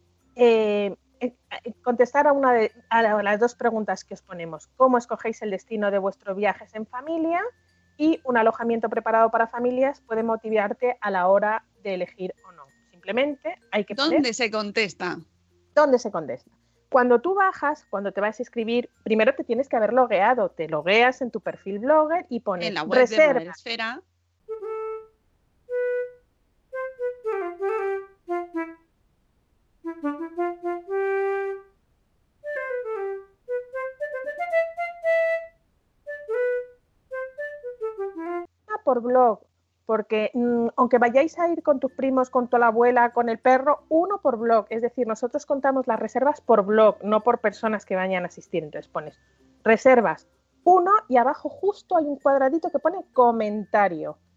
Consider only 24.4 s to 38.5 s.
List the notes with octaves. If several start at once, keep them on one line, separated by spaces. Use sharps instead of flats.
A4
G4
A4
B4
C5
B4
A4
G4
F4
G4
A4
G4
F4
E4
E4
D4
E4
F4
F4
G4
D5
C5
B4
A4
G4
B4
C5
D5
C5
D5
F5
E5
F5
E5
D5
A4
B4
C5
D5
B4
A4
G4
E4
F4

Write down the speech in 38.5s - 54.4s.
por blog. Porque mm, aunque vayáis a ir con tus primos, con toda la abuela, con el perro, uno por blog. Es decir, nosotros contamos las reservas por blog, no por personas que vayan a asistir. Entonces pones reservas uno y abajo justo hay un cuadradito que pone comentario.